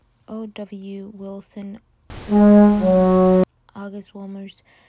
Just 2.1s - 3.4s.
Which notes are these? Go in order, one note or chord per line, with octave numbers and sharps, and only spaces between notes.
G#3
F#3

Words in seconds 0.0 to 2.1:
O.W. Wilson,